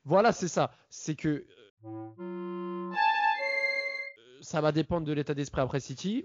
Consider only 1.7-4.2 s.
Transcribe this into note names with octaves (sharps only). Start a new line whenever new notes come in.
A2
F#3 F4
G#5 A5
C#5 C7